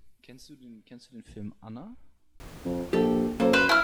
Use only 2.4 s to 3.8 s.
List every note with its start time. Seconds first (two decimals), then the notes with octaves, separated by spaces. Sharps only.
2.65 F2
2.93 A#1 G4 A4
3.40 F#2 A#3 A4 C5
3.53 B4 C5 F5
3.69 E4 F6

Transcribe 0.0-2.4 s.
Kennst du den, kennst du den Film Anna?